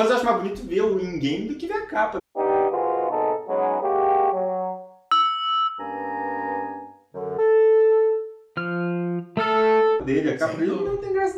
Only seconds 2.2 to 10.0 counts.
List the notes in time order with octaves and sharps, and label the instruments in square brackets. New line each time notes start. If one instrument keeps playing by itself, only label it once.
[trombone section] B3 D4 D#4 G4
G#2 D#3 G#3 F4 F#4 B4
G#1 B2 G#3 D#4 A4
F#3 G#3 B3 C#4 D#4
G#3 A#3 F#4 G4
F#3
[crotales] E6
[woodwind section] G2 A#3 B3 C#4 G#5 A#5
F#2 D3
A4
[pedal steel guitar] F3 F6
[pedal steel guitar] A3 E6 F6 [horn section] A4